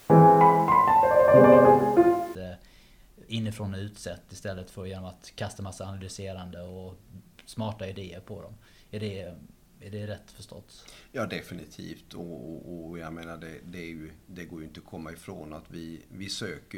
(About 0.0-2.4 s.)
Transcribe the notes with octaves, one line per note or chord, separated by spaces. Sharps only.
E3 G#3 C4
B5
C6
B5
A5
C5
D5
C5
D5
C3 G#3 B3 C5
D5
C5
G#4
G#4
F4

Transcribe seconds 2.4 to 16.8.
eh, inifrån och utsätt istället för genom att kasta massa analyserande och smarta idéer på dem. Är det är det rätt förstått? Ja, definitivt. Och, och jag menar, det, det, ju, det, går ju inte att komma ifrån att vi, vi söker